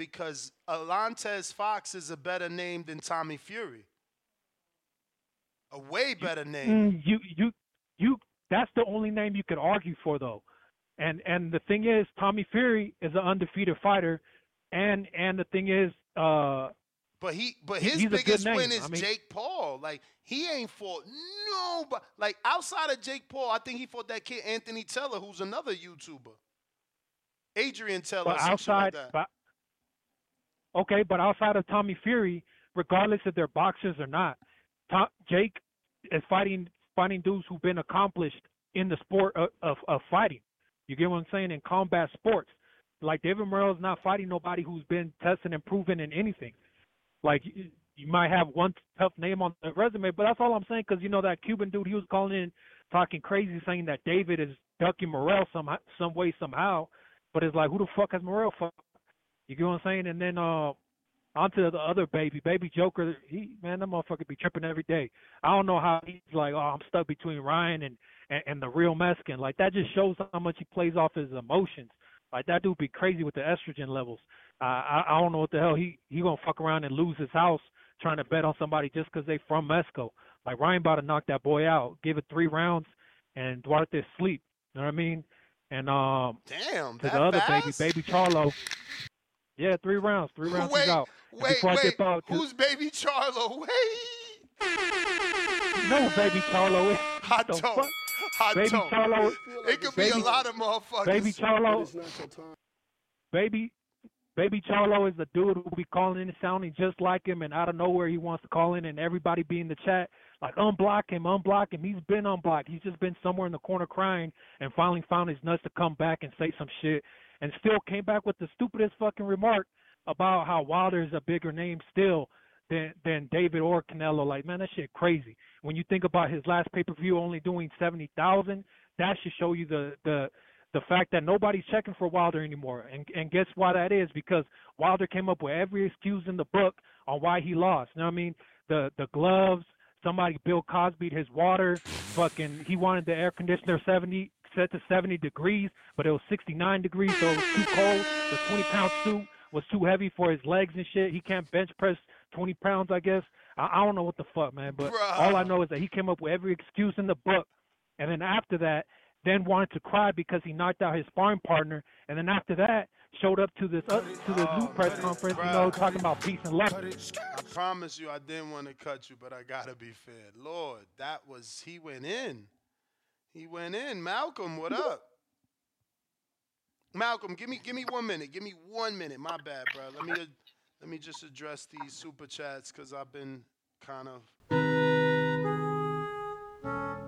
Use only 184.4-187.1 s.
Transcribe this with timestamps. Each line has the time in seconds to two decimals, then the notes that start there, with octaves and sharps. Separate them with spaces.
184.51 C3 D#3 B4 A#5
185.44 G#4
186.64 E1 C#4 A4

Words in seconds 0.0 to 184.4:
Because Alantez Fox is a better name than Tommy Fury. A way better name. Mm, you you you that's the only name you could argue for though. And and the thing is Tommy Fury is an undefeated fighter and and the thing is uh But he, but his he's biggest win is I mean- Jake Paul. Like he ain't fought no, but like outside of Jake Paul, I think he fought that kid Anthony Teller, who's another YouTuber, Adrian Teller, but like outside that. but okay, but outside of Tommy Fury, regardless if they're boxers or not, Tom, Jake is fighting fighting dudes who've been accomplished in the sport of, of, of fighting. You get what I'm saying? In combat sports. Like David Morrell's not fighting nobody who's been tested and proven in anything. Like you, might have one tough name on the resume, but that's all I'm saying. Because you know that Cuban dude, he was calling in talking crazy, saying that David is ducking Morrell some some way somehow. But it's like, who the fuck has fuck? You get what I'm saying? And then uh, onto the other baby, baby Joker. He man, that motherfucker be tripping every day. I don't know how he's like, oh, I'm stuck between Ryan and and, and the real Mexican. Like that just shows how much he plays off his emotions. Like that dude be crazy with the estrogen levels. Uh, I I don't know what the hell he he gonna fuck around and lose his house trying to bet on somebody just 'cause they from Mexico. Like Ryan about to knock that boy out, give it three rounds, and Duarte sleep. You know what I mean? And um, Damn, to that the other fast? baby, baby Charlo. Yeah, three rounds, three rounds wait, out. Wait, wait. out, Who's baby Charlo? Wait. no baby Charlo is. I the don't. fuck? I Baby don't. Charlo- it could be a Baby- lot of motherfuckers. Baby Charlo, baby, baby Charlo is the dude who be calling in and sounding just like him, and out of nowhere he wants to call in, and everybody be in the chat like unblock him, unblock him. He's been unblocked. He's just been somewhere in the corner crying, and finally found his nuts to come back and say some shit, and still came back with the stupidest fucking remark about how Wilder is a bigger name still than than David or Canelo. Like, man, that shit crazy. When you think about his last pay per view only doing seventy thousand, that should show you the the the fact that nobody's checking for Wilder anymore. And and guess why that is? Because Wilder came up with every excuse in the book on why he lost. You know what I mean? The the gloves, somebody Bill Cosby his water, fucking he wanted the air conditioner seventy set to seventy degrees, but it was sixty nine degrees, so it was too cold. The twenty pound suit was too heavy for his legs and shit. He can't bench press twenty pounds, I guess. I, I don't know what the fuck, man. But all I know is that he came up with every excuse in the book, and then after that, then wanted to cry because he knocked out his sparring partner, and then after that, showed up to this uh, to the Oh, new press conference, you know, talking about peace and love. I promise you, I didn't want to cut you, but I gotta be fair. Lord, that was he went in. He went in. Malcolm, what up? Malcolm, give me give me one minute. Give me one minute. My bad, bro. Let me let me just address these super chats because I've been kind of